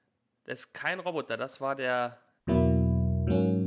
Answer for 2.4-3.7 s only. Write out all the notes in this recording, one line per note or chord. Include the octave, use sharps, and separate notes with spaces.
E2 B2 F#3 A#3 E4
G#2 F#3 A#3 C#4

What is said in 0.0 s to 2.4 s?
Das ist kein Roboter, das war der.